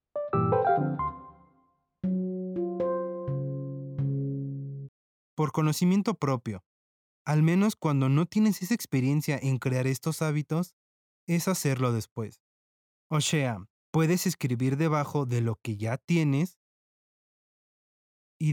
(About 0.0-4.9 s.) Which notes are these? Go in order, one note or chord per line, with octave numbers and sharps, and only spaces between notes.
D5
G2 A#2 E3 G4 D6 E6
A4 B4 C5 G5
G4 F5 G5
D3 F3 C4
D2 C6
F#3
F4
C5
C#3
C#3